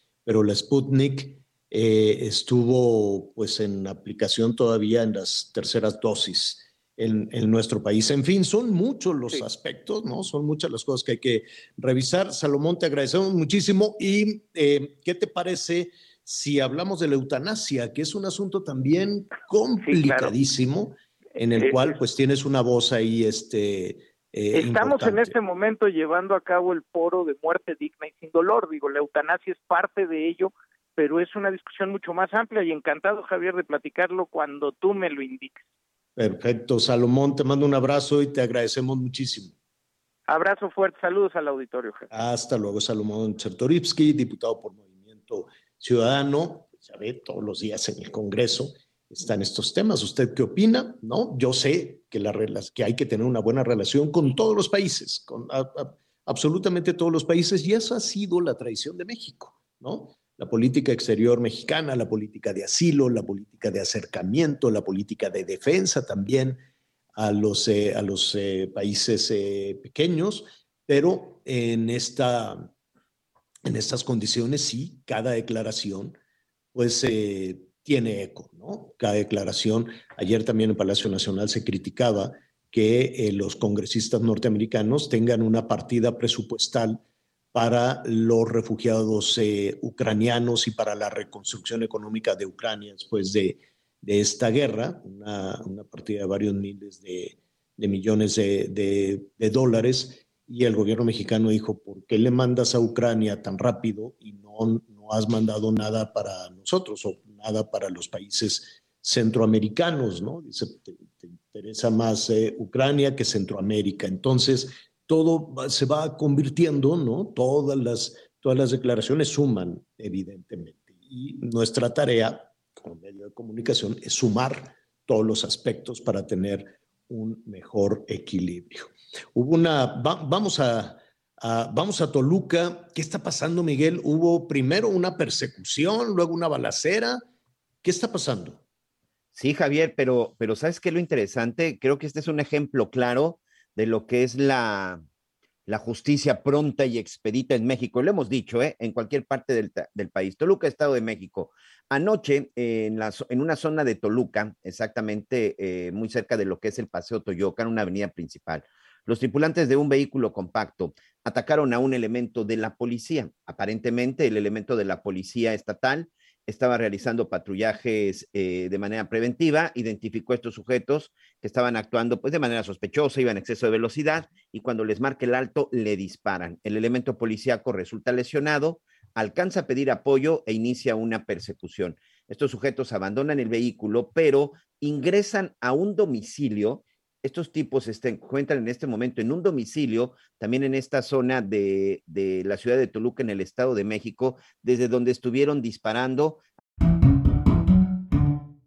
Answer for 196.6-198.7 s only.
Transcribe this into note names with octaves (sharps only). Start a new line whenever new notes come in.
E3
C#3
D3
E3
F#3
D3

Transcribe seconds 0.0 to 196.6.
pero la Sputnik eh, estuvo pues en aplicación todavía en las terceras dosis en, nuestro país. En fin, son muchos los aspectos, ¿no? Son muchas las cosas que hay que revisar. Salomón, te agradecemos muchísimo. ¿Y eh, qué te parece si hablamos de la eutanasia, que es un asunto también complicadísimo, en el cual pues tienes una voz ahí, este... Eh, Estamos en este momento llevando a cabo el foro de muerte digna y sin dolor. Digo, la eutanasia es parte de ello, pero es una discusión mucho más amplia y encantado, Javier, de platicarlo cuando tú me lo indiques. Perfecto, Salomón, te mando un abrazo y te agradecemos muchísimo. Abrazo fuerte, saludos al auditorio. Hasta luego, Salomón Chertorivsky, diputado por Movimiento Movimiento Ciudadano, pues, ya ve, todos los días en el Congreso están estos temas. ¿Usted qué opina? ¿No? Yo sé que, la, que hay que tener una buena relación con todos los países, con absolutamente todos los países, y eso ha sido la tradición de México, ¿no? La política exterior mexicana, la política de asilo, la política de acercamiento, la política de defensa también a los, eh, a los eh, países eh, pequeños, pero en, esta, en estas condiciones sí, cada declaración pues tiene eco, ¿no? Cada declaración, ayer también en Palacio Nacional se criticaba que los congresistas norteamericanos tengan una partida presupuestal para los refugiados ucranianos y para la reconstrucción económica de Ucrania después de, de esta guerra, una, partida de varios miles de, de millones de, de, dólares, y el gobierno mexicano dijo, ¿por qué le mandas a Ucrania tan rápido y no, has mandado nada para nosotros o nada para los países centroamericanos? ¿no? Dice, te, interesa más eh, Ucrania que Centroamérica. Entonces, todo se va convirtiendo, ¿no? Todas las, todas las declaraciones suman, evidentemente. Y nuestra tarea como medio de comunicación es sumar todos los aspectos para tener un mejor equilibrio. Hubo una, vamos a, vamos a Toluca. ¿Qué está pasando, Miguel? Hubo primero una persecución, luego una balacera. ¿Qué está pasando? Sí, Javier, pero, pero ¿sabes qué es lo interesante? Creo que este es un ejemplo claro de lo que es la, la justicia pronta y expedita en México. Lo hemos dicho, ¿eh? en cualquier parte del, del país. Toluca, Estado de México. Anoche, en, la, en una zona de Toluca, exactamente eh, muy cerca de lo que es el Paseo Toyocan, una avenida principal, los tripulantes de un vehículo compacto atacaron a un elemento de la policía. Aparentemente, el elemento de la policía estatal estaba realizando patrullajes eh, de manera preventiva, identificó a estos sujetos que estaban actuando pues de manera sospechosa, iban en exceso de velocidad y cuando les marca el alto le disparan. El elemento policíaco resulta lesionado, alcanza a pedir apoyo e inicia una persecución. Estos sujetos abandonan el vehículo, pero ingresan a un domicilio. Estos tipos se encuentran en este momento en un domicilio, también en esta zona de, la ciudad de Toluca, en el Estado de México, desde donde estuvieron disparando